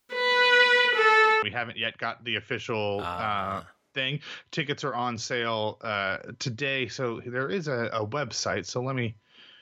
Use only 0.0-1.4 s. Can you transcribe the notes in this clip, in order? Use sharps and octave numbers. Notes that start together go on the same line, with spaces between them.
B4
A4